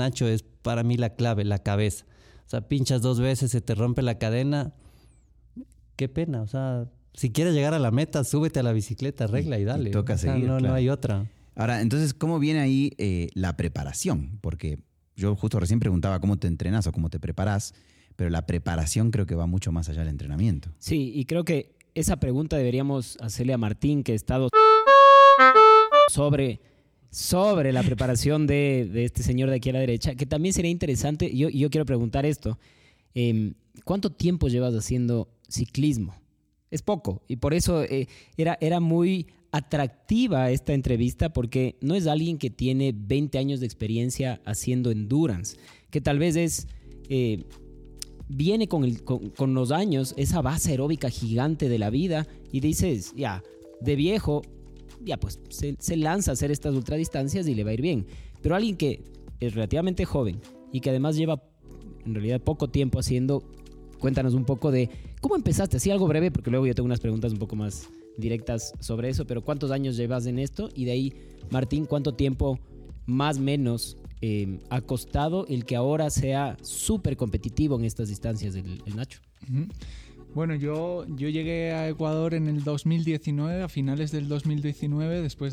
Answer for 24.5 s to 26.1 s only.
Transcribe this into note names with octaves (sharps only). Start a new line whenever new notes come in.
A4
C#5
C4
A4
D5